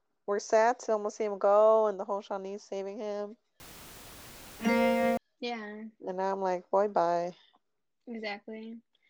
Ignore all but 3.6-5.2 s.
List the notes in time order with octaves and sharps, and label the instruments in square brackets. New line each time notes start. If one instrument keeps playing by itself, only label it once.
[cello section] A#3 [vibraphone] C5 F5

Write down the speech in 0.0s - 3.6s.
we're sad to almost see him go, and the whole Shawnee's saving him,